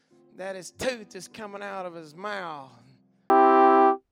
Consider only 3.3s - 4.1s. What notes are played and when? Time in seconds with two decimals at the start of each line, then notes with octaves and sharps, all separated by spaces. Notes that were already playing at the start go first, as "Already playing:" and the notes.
Already playing: C4 E4 G4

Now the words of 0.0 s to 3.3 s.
that his tooth is coming out of his mouth.